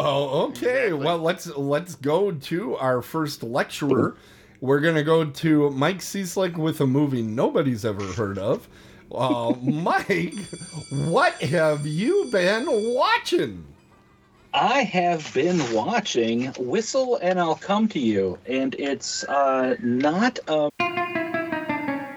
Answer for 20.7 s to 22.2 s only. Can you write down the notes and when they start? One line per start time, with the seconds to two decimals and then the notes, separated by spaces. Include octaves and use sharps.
20.80 F4
20.97 F4
21.15 E4
21.34 E4
21.52 D#4
21.69 D4
21.88 C#4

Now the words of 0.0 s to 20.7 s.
oh, okay. Exactly. Well, let's let's go to our first lecturer. We're gonna go to Mike Cieslak with a movie nobody's ever heard of. Uh, Mike, what have you been watching? I have been watching Whistle and I'll Come to You, and it's uh, not a